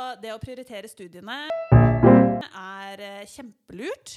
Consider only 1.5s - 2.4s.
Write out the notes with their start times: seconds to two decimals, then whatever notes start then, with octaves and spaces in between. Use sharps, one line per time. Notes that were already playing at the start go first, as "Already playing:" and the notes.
Already playing: E5
1.72 A#1
2.03 A#2 G3 C4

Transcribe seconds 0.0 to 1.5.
det å prioritere studiene